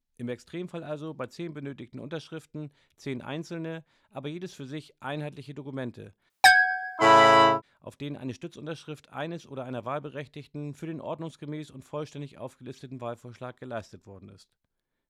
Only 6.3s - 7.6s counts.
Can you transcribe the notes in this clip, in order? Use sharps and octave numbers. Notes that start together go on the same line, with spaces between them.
F#5 G6 G#6
A2 C#3 E4 B5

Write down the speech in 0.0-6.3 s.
Im Extremfall also bei zehn benötigten Unterschriften zehn einzelne, aber jedes für sich einheitliche Dokumente,